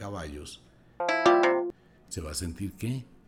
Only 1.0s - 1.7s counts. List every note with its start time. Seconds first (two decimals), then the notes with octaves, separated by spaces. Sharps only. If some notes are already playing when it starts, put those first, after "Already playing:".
Already playing: F3
1.09 E4
1.26 G3 F4
1.43 C3